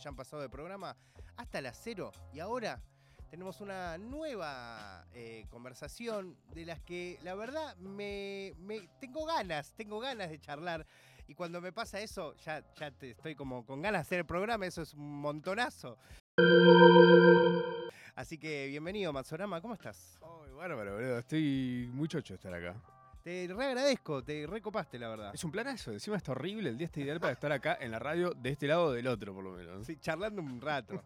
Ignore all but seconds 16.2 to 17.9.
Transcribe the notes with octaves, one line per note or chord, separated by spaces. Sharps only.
F3 A#4 B4 G6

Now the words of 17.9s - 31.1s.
Así que bienvenido, Matsorama, ¿cómo estás? Ay, bárbaro, boludo. Estoy muy chocho estar acá. Te re agradezco, te recopaste, la verdad. Es un planazo. Encima está horrible. El día está ideal para estar acá en la radio de este lado o del otro, por lo menos. Sí, charlando un rato.